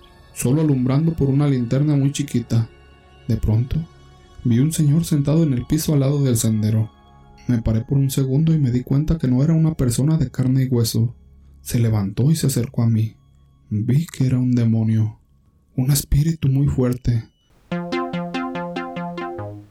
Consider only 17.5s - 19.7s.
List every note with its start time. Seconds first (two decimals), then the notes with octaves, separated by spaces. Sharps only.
17.72 F3
17.92 C4 F4
18.13 F3
18.34 C4 F4
18.55 F3
18.76 C4 F4
18.96 F3
19.18 C4 F4
19.38 G#2